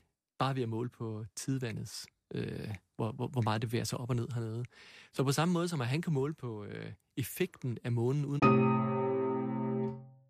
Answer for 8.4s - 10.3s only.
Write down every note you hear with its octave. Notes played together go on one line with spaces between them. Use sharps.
A2 C3 D#6 D#7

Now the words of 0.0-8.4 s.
Bare ved at måle på tidvandets, øh, hvor, hvor, hvor meget det bevæger sig op og ned hernede. Så på samme måde som at han kan måle på øh, effekten af månen, uden